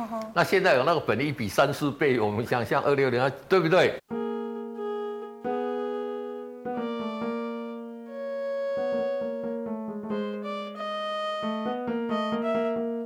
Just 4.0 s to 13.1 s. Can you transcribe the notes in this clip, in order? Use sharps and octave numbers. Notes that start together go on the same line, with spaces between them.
A#3 G#4
G#4
B3 G#4
B3
A#3 D5
A3
A#3
C#5
B3
A#3
B3
A#3
A#3
A3
G#3
A3
G#3 C5
D5
D#5
A3
B3
A#3
A3 D#5
A#3
E5
A#3
A#3